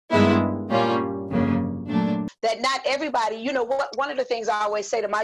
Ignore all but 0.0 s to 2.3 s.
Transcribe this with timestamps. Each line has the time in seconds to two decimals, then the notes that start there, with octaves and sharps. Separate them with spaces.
0.11 G2 D#3 G#3 B3 E4
0.70 A#2 G3 A#3 C#4 F4
1.29 G1 F2 C#3 F#3 A#3
1.88 A#2 F#3 A3 D4